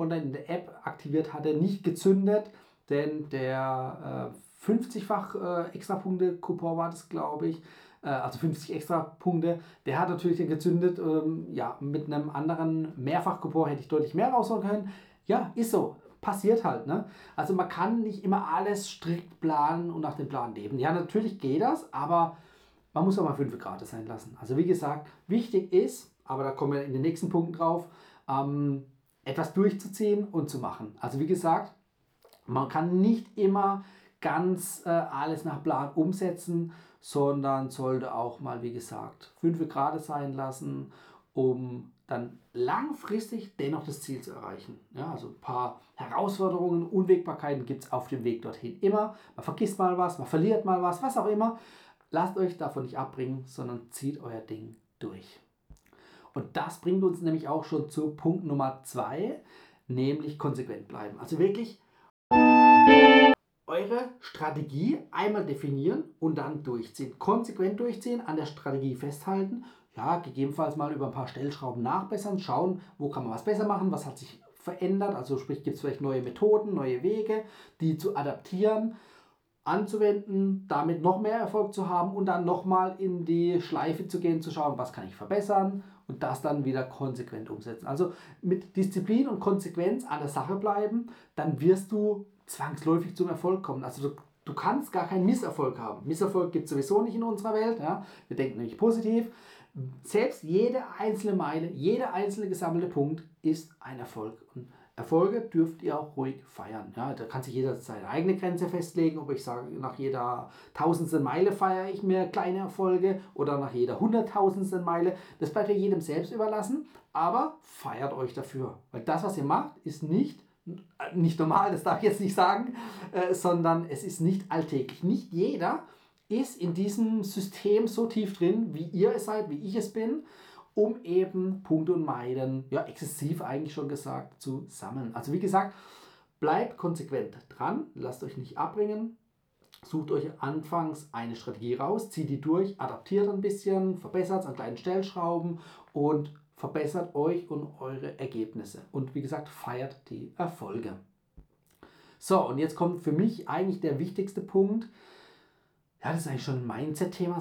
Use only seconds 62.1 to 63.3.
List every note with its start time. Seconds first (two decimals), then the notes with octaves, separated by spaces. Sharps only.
62.31 B3 D#4 A5
62.87 C4 C#4 A4 D5